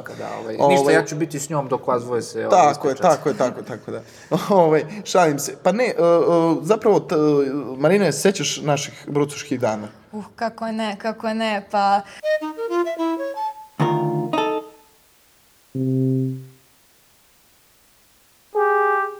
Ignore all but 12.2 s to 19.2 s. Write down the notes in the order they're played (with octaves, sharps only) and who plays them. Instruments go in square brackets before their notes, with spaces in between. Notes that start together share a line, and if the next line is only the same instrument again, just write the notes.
[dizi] D#5
D#4
A#4
F4
E5
E4
C#5
A5
[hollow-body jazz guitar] D2 D#3 F4 A#4
D#4 A4
[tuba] C3
[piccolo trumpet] G4 [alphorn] G#4